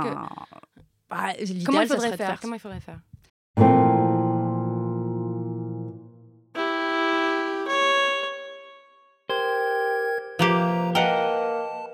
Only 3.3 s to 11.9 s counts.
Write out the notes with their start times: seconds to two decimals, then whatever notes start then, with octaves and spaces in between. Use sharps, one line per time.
3.57 A#2 E3 F3 A3 C4
6.55 E4 G4
7.68 C#5
9.30 G4 A#4 C5 G#6
10.39 C3 F3 A#3 G4 B4 A#5
10.95 A#3 A#4 B4 D#5 F#5 G5 A5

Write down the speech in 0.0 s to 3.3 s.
Que... Bah, comment il faudrait faire, Comment il faudrait faire?